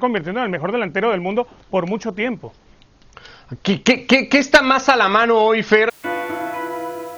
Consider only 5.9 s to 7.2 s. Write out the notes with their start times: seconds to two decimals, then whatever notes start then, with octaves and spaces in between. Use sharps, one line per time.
6.04 B3 D4 F4 F#4 B4
6.29 E4
6.54 B4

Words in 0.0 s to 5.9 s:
convirtiendo en el mejor delantero del mundo por mucho tiempo. ¿Qué, qué, está más a la mano hoy, Fer?